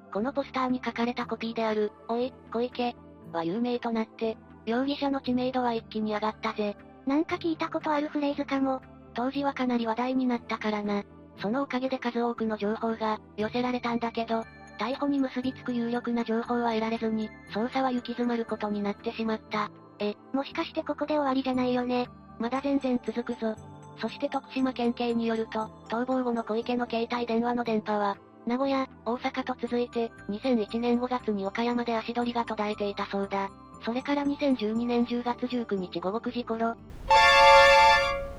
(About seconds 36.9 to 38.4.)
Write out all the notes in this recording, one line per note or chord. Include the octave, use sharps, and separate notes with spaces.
C#5 F5 A5 D6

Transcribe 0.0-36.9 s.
このポスターに書かれたコピーである、おい、小池、は有名となって、容疑者の知名度は一気に上がったぜ。なんか聞いたことあるフレーズかも。当時はかなり話題になったからな。そのおかげで数多くの情報が寄せられたんだけど、逮捕に結びつく有力な情報は得られずに、捜査は行き詰まることになってしまった。え、もしかしてここで終わりじゃないよね。まだ全然続くぞ。そして徳島県警によると、逃亡後の小池の携帯電話の電波は、名古屋、大阪と続いて、2001年5月に岡山で足取りが途絶えていたそうだ。それから2012年10月19日午後9時頃、